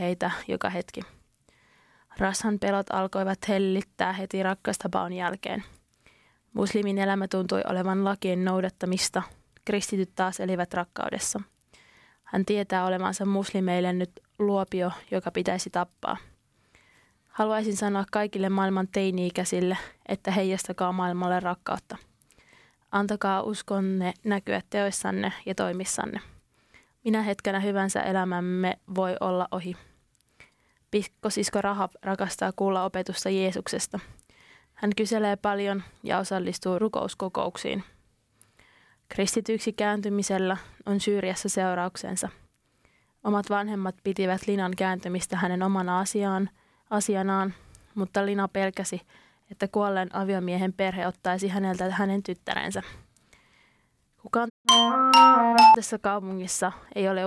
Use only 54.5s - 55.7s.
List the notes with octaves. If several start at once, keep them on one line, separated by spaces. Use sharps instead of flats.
A#3 C6
C4
C4 A#5
A#3
A#3
A5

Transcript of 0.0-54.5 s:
heitä joka hetki. Rashan pelot alkoivat hellittää heti rakkastapaon jälkeen. Muslimin elämä tuntui olevan lakien noudattamista, kristityt taas elivät rakkaudessa– hän tietää olevansa muslimeille nyt luopio, joka pitäisi tappaa. Haluaisin sanoa kaikille maailman teini-ikäisille, että heijastakaa maailmalle rakkautta. Antakaa uskonne näkyä teoissanne ja toimissanne. Minä hetkenä hyvänsä elämämme voi olla ohi. Pikkosisko Rahab rakastaa kuulla opetusta Jeesuksesta. Hän kyselee paljon ja osallistuu rukouskokouksiin. Kristityksi kääntymisellä on Syyriassa seurauksensa. Omat vanhemmat pitivät Linan kääntymistä hänen omana asiaan, asianaan, mutta Lina pelkäsi, että kuolleen aviomiehen perhe ottaisi häneltä hänen tyttärensä. Kukaan